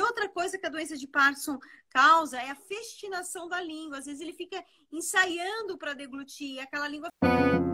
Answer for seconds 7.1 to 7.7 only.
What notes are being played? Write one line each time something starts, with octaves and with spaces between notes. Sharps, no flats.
F2 B3
C#3
F3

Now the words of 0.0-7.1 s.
outra coisa que a doença de Parkinson causa é a festinação da língua. Às vezes ele fica ensaiando para deglutir, aquela língua